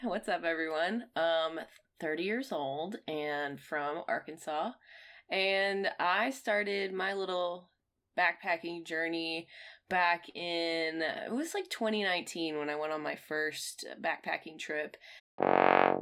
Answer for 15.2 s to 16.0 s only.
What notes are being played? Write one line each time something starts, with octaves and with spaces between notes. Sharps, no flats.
F#1